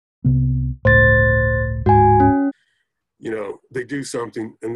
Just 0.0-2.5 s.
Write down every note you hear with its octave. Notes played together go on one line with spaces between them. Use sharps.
C2 C3 B3
G1 C#2 A2 C5 A6
D1 G#2 F#4 G#5
C#4